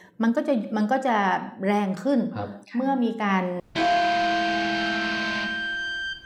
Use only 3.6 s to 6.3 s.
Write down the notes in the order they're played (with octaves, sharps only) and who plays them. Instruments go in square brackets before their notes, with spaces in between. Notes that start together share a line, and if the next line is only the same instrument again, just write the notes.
[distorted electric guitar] G#3 A3 [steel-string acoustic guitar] E4 F#4 F5 [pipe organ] G6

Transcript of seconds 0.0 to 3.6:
มันก็จะมันก็จะแรงขึ้นครับเมื่อมีการ